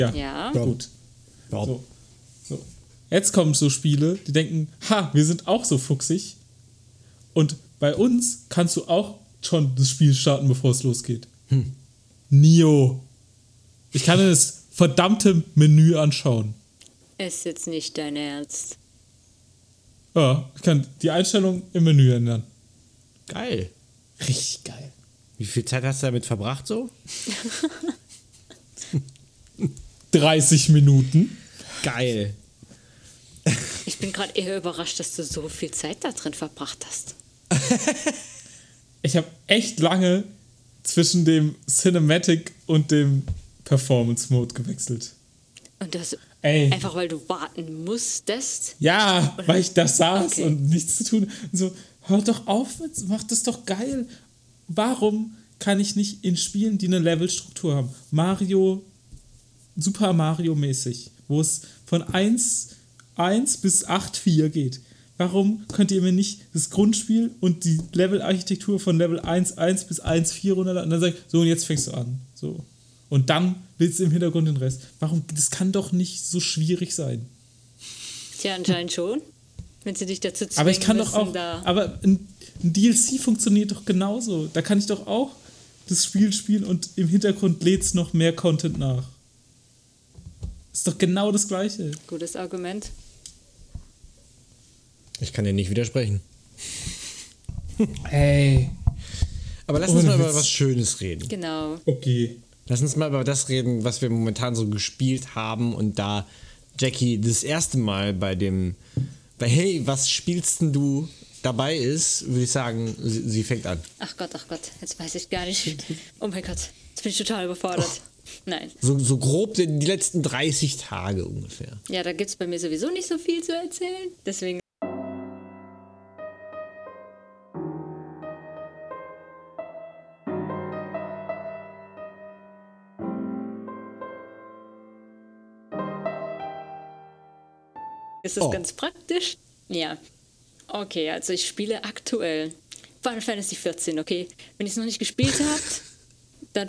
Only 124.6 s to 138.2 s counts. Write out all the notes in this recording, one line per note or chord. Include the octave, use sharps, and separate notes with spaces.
G2 F#3 C4 E5
D#5
D#5
C5
E2 D#3 F#3
D#5
D#5
C5
E5
G2 D#3 F#3 D#5
C5
D#5
E5
E5
D#5
A2 G3 C4
C5
C5
D#2 D#3 G3 D#5
C5
D#5
E5
G5
A5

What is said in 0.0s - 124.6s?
ja. Ja. Gut. Ja. So. so. Jetzt kommen so Spiele, die denken, ha, wir sind auch so fuchsig. Und bei uns kannst du auch schon das Spiel starten, bevor es losgeht. Nio. Ich kann mir das verdammte Menü anschauen. Ist jetzt nicht dein Ernst. Ja, ich kann die Einstellung im Menü ändern. Geil. Richtig geil. Wie viel Zeit hast du damit verbracht so? 30 Minuten. Geil. Ich bin gerade eher überrascht, dass du so viel Zeit da drin verbracht hast. Ich habe echt lange zwischen dem Cinematic und dem Performance Mode gewechselt. Und das Ey. einfach, weil du warten musstest. Ja, weil ich da saß Okay. und nichts zu tun. Und so, hör doch auf, mit, mach das doch geil. Warum kann ich nicht in Spielen, die eine Levelstruktur haben? Mario, Super Mario mäßig, wo es von 1, 1 bis 8, 4 geht. Warum könnt ihr mir nicht das Grundspiel und die Levelarchitektur von Level 1, 1 bis 1, 4 runterladen und dann sagt, so und jetzt fängst du an. So. Und dann lädst du im Hintergrund den Rest. Warum? Das kann doch nicht so schwierig sein. Tja, anscheinend schon. wenn sie dich dazu zwingen Aber ich kann doch auch. da. Aber ein, ein DLC funktioniert doch genauso. Da kann ich doch auch das Spiel spielen und im Hintergrund lädt es noch mehr Content nach. Ist doch genau das Gleiche. Gutes Argument. Ich kann dir nicht widersprechen. Hey. Aber lass uns mal über was Schönes reden. Genau. Okay. Lass uns mal über das reden, was wir momentan so gespielt haben und da Jackie das erste Mal bei dem, bei Hey, was spielst denn du dabei ist, würde ich sagen, sie, sie fängt an. Ach Gott, ach Gott, jetzt weiß ich gar nicht. Oh mein Gott, jetzt bin ich total überfordert. Nein. So, so grob die, die letzten 30 Tage ungefähr. Ja, da gibt es bei mir sowieso nicht so viel zu erzählen. Deswegen